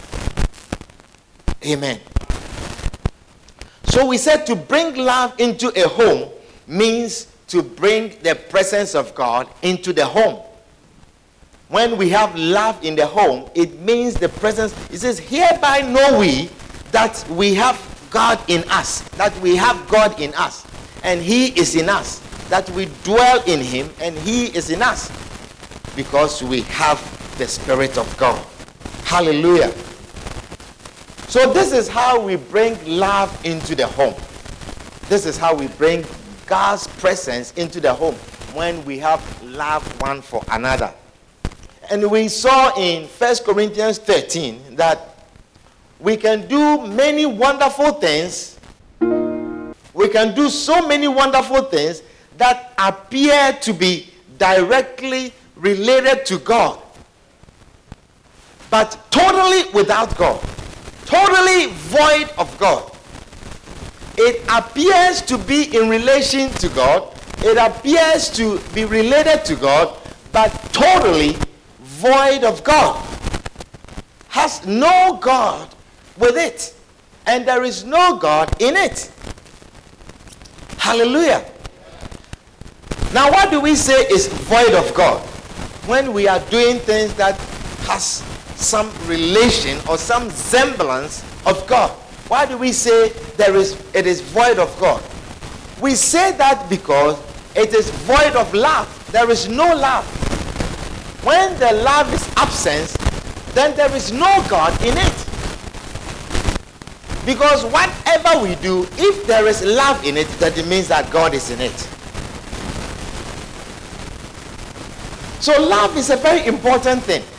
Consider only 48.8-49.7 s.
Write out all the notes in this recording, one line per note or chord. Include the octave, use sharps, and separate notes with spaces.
A#2 F4
D#4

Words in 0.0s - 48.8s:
Amen. So we said to bring love into a home means to bring the presence of God into the home. When we have love in the home, it means the presence. It says, Hereby know we that we have God in us, that we have God in us, and He is in us, that we dwell in Him, and He is in us, because we have the Spirit of God. Hallelujah. So, this is how we bring love into the home. This is how we bring God's presence into the home when we have love one for another. And we saw in First Corinthians 13 that we can do many wonderful things.